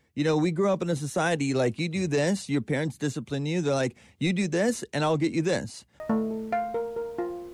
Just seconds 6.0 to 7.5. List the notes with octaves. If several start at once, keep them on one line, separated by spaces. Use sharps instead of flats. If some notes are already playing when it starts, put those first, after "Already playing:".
Already playing: D#5
A3
A4
F5
A#4
A#4
F4